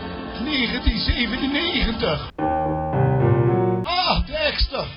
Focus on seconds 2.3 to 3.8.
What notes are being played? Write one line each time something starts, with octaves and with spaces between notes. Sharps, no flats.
D#2
D#2
C2
A#2
F#3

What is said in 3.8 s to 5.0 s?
Ah, Dexter.